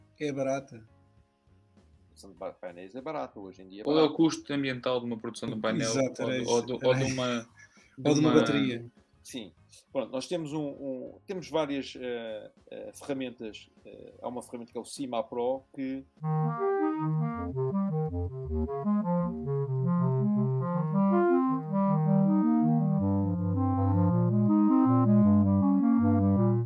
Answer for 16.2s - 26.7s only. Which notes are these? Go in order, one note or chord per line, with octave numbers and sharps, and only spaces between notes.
D#3
A#3
G4
D#4
D#3
A#3
F2
C3
G3
D#3
F2
C3
D#2
C#3
G#3
F3
D#2
C#3
C3
F3
C3
G#3
C3
F3
D#3
G3
F4
C4
D#3
G3
D#3
G3
D#4
A#3
D#3
G3
G2
F3
G2
C4
G2
F3
A#2
G#3
D#4
C4
A#2
G#3
G2
G3
C#4
A#3
G2
G3
A#2